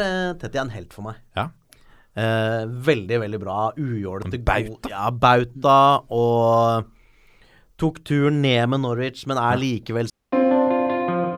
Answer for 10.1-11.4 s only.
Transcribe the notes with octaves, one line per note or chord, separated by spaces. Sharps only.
C4 F4
D4
F4
F4
F3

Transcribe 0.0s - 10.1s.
eh, Tetti er en helt for meg. Ja. Eh, veldig, veldig bra. Ujålete. Bauta. Ja, bauta. Og tok turen ned med Norwich, men er likevel